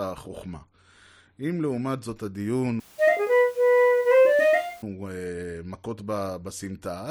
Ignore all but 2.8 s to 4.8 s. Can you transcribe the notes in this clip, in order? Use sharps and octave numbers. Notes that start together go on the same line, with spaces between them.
D#5
F5
G#4
B4
B4
B4
C5
D5
D#5
F5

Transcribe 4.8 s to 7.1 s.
הוא אה, מכות בסמטה,